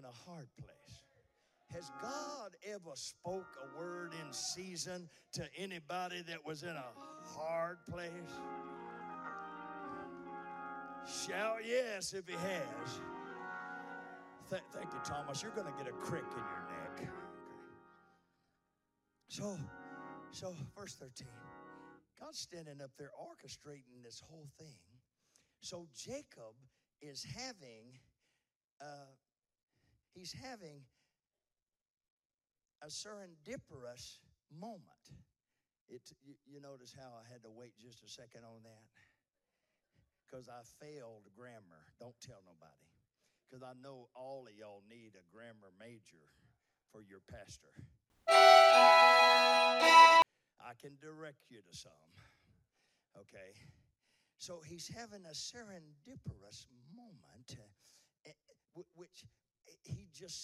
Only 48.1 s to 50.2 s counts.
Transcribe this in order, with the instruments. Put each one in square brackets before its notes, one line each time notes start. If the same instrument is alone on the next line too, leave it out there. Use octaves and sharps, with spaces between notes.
[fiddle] G4 F#5 [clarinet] E5
[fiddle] B3 G#5
E4 B5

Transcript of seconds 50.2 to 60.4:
I can direct you to some. Okay? So he's having a serendipitous moment, uh, which he just